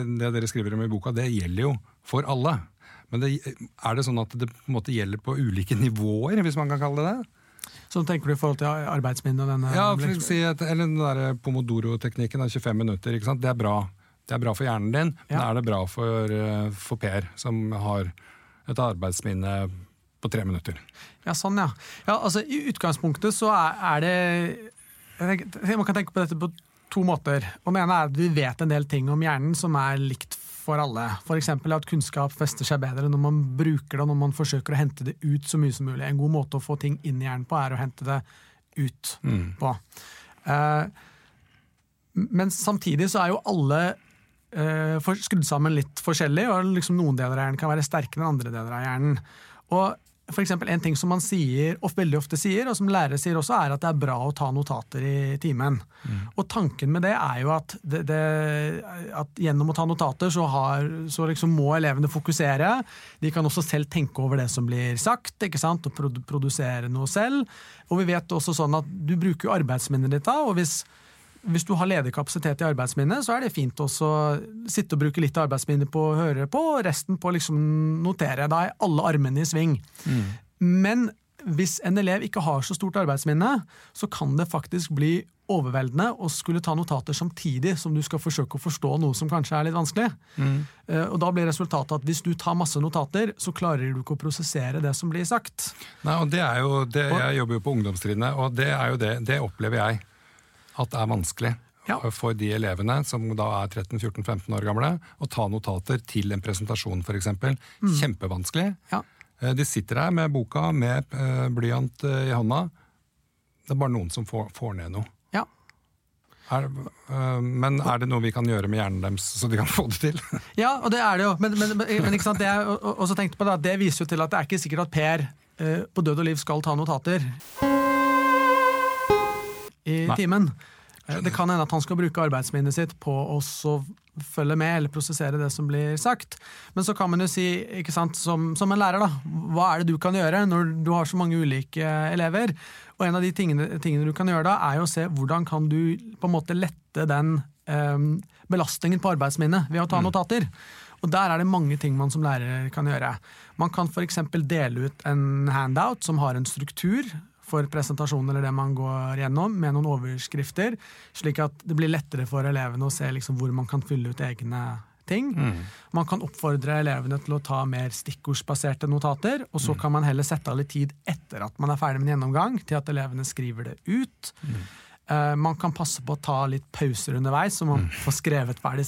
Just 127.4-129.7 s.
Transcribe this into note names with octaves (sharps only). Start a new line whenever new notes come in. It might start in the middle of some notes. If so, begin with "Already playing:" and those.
C#4 C5
G#4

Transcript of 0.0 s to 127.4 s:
det dere skriver om i boka, det gjelder jo for alle. Men det, er det sånn at det på en måte gjelder på ulike nivåer, hvis man kan kalle det det? Så tenker du i forhold til arbeidsminnet? denne Ja, for si at, eller den der pomodoro-teknikken av 25 minutter, det er bra. Det er bra for hjernen din, men Ja. er det bra for, eh, for Per, som har et arbeidsminne på tre minutter? Ja, sånn, ja. ja altså, I utgangspunktet så er, er det tenker, Man kan tenke på dette på to måter. Og Den ene er at vi vet en del ting om hjernen som er likt for alle. F.eks. at kunnskap fester seg bedre når man bruker det, når man forsøker å hente det ut så mye som mulig. En god måte å få ting inn i hjernen på, er å hente det ut på. Eh, men samtidig så er jo alle eh, skrudd sammen litt forskjellig, og liksom noen deler av hjernen kan være sterkere enn andre deler av hjernen. Og for eksempel En ting som man sier, og veldig ofte sier, og som lærere sier også, er at det er bra å ta notater i timen. Og Tanken med det er jo at, det, det, at gjennom å ta notater så, har, så liksom må elevene fokusere. De kan også selv tenke over det som blir sagt, ikke sant? og produ produsere noe selv. Og vi vet også sånn at du bruker jo arbeidsminnet ditt da, og hvis hvis du har ledig kapasitet i arbeidsminnet, så er det fint å sitte og bruke litt arbeidsminnet på å høre på, og resten på å liksom notere. Da er alle armene i sving. Men hvis en elev ikke har så stort arbeidsminne, så kan det faktisk bli overveldende å skulle ta notater samtidig som du skal forsøke å forstå noe som kanskje er litt vanskelig. Mm. Og Da blir resultatet at hvis du tar masse notater, så klarer du ikke å prosessere det som blir sagt. Nei, og det er jo, det, Jeg jobber jo på ungdomstrinnet, og det er jo det, det opplever jeg at det er vanskelig. Ja. for de elevene som da er 13-14-15 år gamle, å ta notater til en presentasjon f.eks. Kjempevanskelig. Ja. Eh, De sitter der med boka med eh, blyant eh, i hånda. Det er bare noen som får, får ned noe. ja. Er, eh, men er det noe vi kan gjøre med hjernen deres så de kan få det til? Ja, og det er det jo. Men, men, men, ikke sant? Det, jeg også tenkte på da, det viser jo til at det er ikke sikkert at Per eh, på død og liv skal ta notater